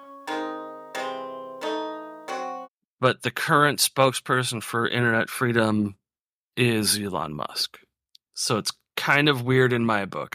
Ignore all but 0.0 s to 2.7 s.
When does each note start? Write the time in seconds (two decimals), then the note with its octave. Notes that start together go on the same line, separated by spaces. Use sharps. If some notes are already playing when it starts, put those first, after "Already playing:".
Already playing: C#4
0.27 D#3 G#3 C4 D#4
0.95 C3 E3 G#3 C4
1.61 E3 A3 D#4
2.28 F#3 C4 F#4